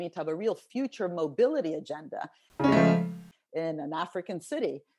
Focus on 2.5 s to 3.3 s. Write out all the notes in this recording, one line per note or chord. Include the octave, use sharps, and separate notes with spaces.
C#3 F3 G#3 A3 C#4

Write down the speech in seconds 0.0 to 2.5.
mean to have a real future mobility agenda